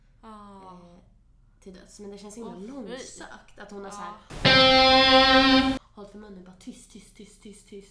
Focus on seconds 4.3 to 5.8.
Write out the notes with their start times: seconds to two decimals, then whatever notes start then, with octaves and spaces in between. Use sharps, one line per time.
4.46 C4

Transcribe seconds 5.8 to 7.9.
hållit för munnen bara tyst, tyst, tyst, tyst, tyst.